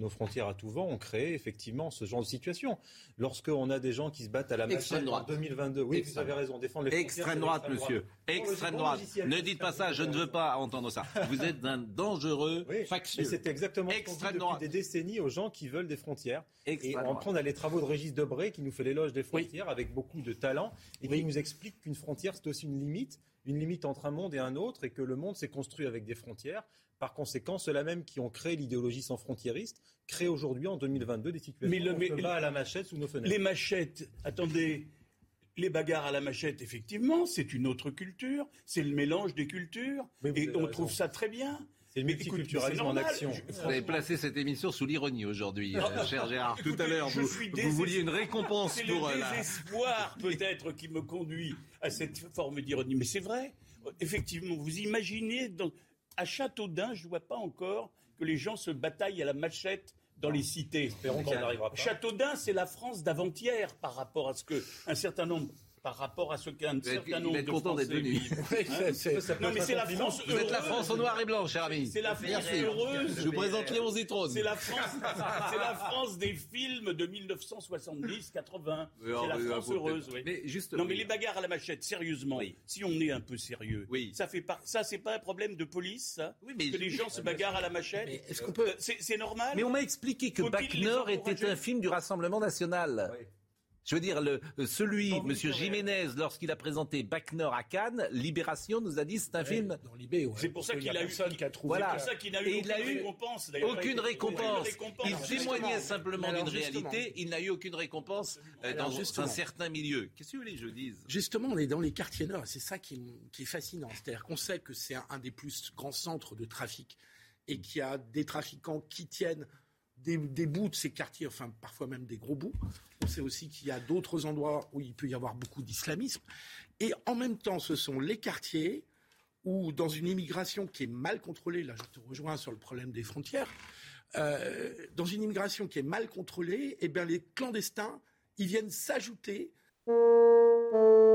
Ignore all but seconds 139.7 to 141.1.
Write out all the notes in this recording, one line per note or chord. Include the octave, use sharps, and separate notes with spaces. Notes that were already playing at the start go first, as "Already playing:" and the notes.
A#3
A3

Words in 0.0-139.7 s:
nos frontières à tout vent ont créé effectivement ce genre de situation. Lorsqu'on a des gens qui se battent à la machine en 2022, oui, vous avez raison, défendre les Extrême droite, monsieur. Extrême droite. Ne dites pas ça, je ne veux pas entendre ça. Vous êtes un dangereux factieux. C'est exactement ce qu'on depuis des décennies aux gens qui veulent des frontières. et on prend les travaux de Régis Debray qui nous fait l'éloge des frontières avec beaucoup de talent et qui nous explique qu'une frontière c'est aussi une limite une limite entre un monde et un autre et que le monde s'est construit avec des frontières. Par conséquent, ceux-là même qui ont créé l'idéologie sans frontiériste créent aujourd'hui, en 2022, des situations mais le, à la machette sous nos fenêtres. Les machettes, attendez, les bagarres à la machette, effectivement, c'est une autre culture, c'est le mélange des cultures, et on trouve ça très bien. C'est le multiculturalisme en action. vous avez placé cette émission sous l'ironie aujourd'hui, euh, cher Gérard. Tout à l'heure, vous, vouliez une récompense pour... C'est le euh, désespoir peut-être qui me conduit à cette forme d'ironie. Mais c'est vrai. Effectivement, vous imaginez, à Châteaudun, je ne vois pas encore que les gens se bataillent à la machette dans les cités. Espérons qu'on n'arrivera pas. Châteaudun, c'est la France d'avant-hier par rapport à ce que un certain nombre par rapport à ce qu'un certain nombre de content d'être venu. non, mais c'est la France Vous êtes la France au noir et blanc, cher ami. C'est la France heureuse. Je vous présente Léon Zitrone. C'est la France, c'est la France des films de 1970, 80. C'est la France heureuse, oui. Mais juste, non, mais les bagarres à la machette, sérieusement, si on est un peu sérieux, oui. ça fait pas, ça c'est pas un problème de police, ça, oui, mais que les gens se bagarrent à la machette. Est-ce qu'on peut, c'est normal. Mais on m'a expliqué que Bac Nord était un film du Rassemblement national. Je veux dire, le, celui, M. Jiménez, lorsqu'il a présenté Bac Nord à Cannes, Libération nous a dit c'est un film. C'est pour ça qu'il a, eu. Qui a trouvé voilà. ça qu'il n'a eu aucune récompense. Aucune récompense. Il témoignait simplement d'une réalité. Il n'a eu aucune récompense euh, dans un certain milieu. Qu'est-ce que vous voulez que je dise? Justement, on est dans les quartiers nord. C'est ça qui, est fascinant. C'est-à-dire qu'on sait que c'est un des plus grands centres de trafic et qu'il y a des trafiquants qui tiennent des, bouts de ces quartiers, enfin parfois même des gros bouts. On sait aussi qu'il y a d'autres endroits où il peut y avoir beaucoup d'islamisme. Et en même temps, ce sont les quartiers où, dans une immigration qui est mal contrôlée, là je te rejoins sur le problème des frontières, euh, dans une immigration qui est mal contrôlée, eh bien les clandestins, ils viennent s'ajouter